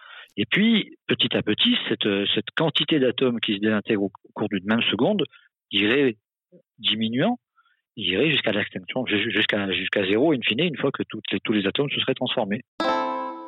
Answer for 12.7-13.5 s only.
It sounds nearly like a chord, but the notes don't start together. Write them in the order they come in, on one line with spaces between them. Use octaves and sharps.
E4 C4 A4